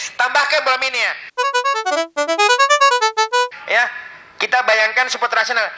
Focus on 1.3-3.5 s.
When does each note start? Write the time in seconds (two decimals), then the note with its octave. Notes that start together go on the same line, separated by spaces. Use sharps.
1.38 B4
1.43 C#5
1.54 B4
1.65 C#5
1.75 A4
1.86 F#4
1.91 D4
1.96 E4
2.17 D4
2.28 E4
2.39 G#4
2.49 B4
2.59 C#5
2.70 D5
2.81 C#5
2.91 B4
3.02 A4
3.18 A4
3.33 B4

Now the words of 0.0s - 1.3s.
Tambahkan malam ini ya.